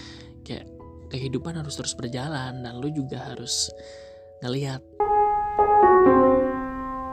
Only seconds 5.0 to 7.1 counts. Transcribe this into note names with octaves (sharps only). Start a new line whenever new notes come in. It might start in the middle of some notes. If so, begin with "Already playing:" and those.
Already playing: G#4
G#4
F#4
C4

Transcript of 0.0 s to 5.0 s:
Kayak kehidupan harus terus berjalan dan lu juga harus ngelihat